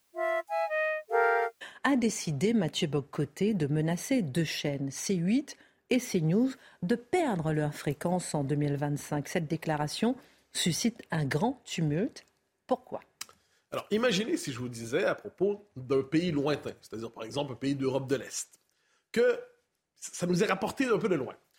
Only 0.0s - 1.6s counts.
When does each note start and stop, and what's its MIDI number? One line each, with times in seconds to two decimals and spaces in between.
0.13 0.39 65
0.13 0.39 76
0.48 0.65 76
0.48 0.65 80
0.68 0.99 75
1.10 1.44 67
1.10 1.44 69
1.10 1.44 70
1.10 1.44 77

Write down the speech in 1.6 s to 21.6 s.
a décidé, Mathieu Boccoté, de menacer deux chaînes, C8 et CNews, de perdre leur fréquence en 2025. Cette déclaration suscite un grand tumulte. Pourquoi? Alors, imaginez si je vous disais à propos d'un pays lointain, c'est-à-dire par exemple un pays d'Europe de l'Est, que ça nous est rapporté un peu de loin.